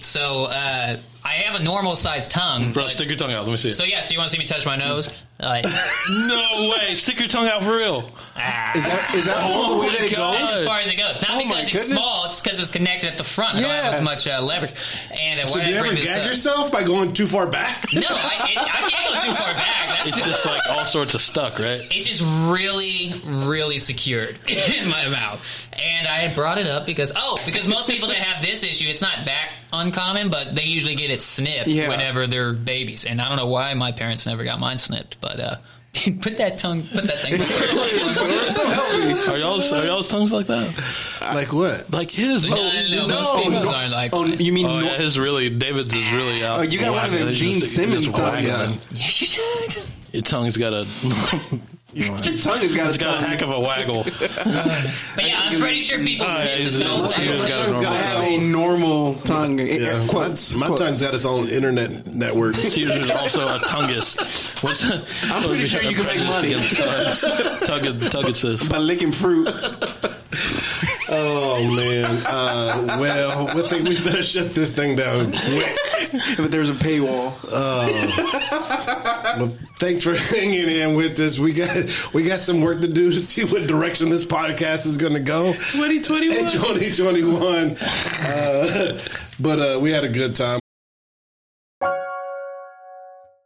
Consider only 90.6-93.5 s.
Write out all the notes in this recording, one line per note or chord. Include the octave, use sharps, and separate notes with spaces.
C#5 F#5 C#6 F6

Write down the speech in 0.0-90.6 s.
So uh, I have a normal sized tongue. Bro, but- stick your tongue out. Let me see it. so yeah, so you want to see me touch my nose? Like, no way. Stick your tongue out for real. ah. Is that, is that all the way that it goes? That's as far as it goes. Not Oh because it's small, it's because it's connected at the front. I don't Yeah. have as much uh, leverage. And uh, So do you ever gag up? yourself by going too far back? No, I, it, I can't go too far back. That's It's just like all sorts of stuck, right? it's just really, really secured in my mouth. And I had brought it up because oh, because most people that have this issue, it's not that uncommon, but they usually get it snipped Yeah. whenever they're babies. And I don't know why my parents never got mine snipped, but uh, put that tongue, put that thing. Are y'all's are y'all's tongues like that? like what? Like his? no, no, most people's aren't like. Oh, you mean Oh, yeah, his really. David's is really out. Oh, you got one of them It's Gene just- Simmons just tongues. waggling. Your tongue's got a. Your tongue has got It's got a heck of a waggle. But yeah, I'm pretty sure people Oh, yeah, snip he's- the toes. he's I- got a normal I have tongue. a normal tongue. Yeah, Yeah, quotes. my, my quotes. tongue's got its own internet network. Caesar's also a tonguist. What's I'm pretty sure you can make money. Tugget, Tugget by licking fruit. Oh man. Uh, well, we think we better shut this thing down quick. but there's a paywall. Well, thanks for hanging in with us. We got we got some work to do to see what direction this podcast is going to go. Twenty twenty one. Twenty twenty one. Uh, but uh, we had a good time.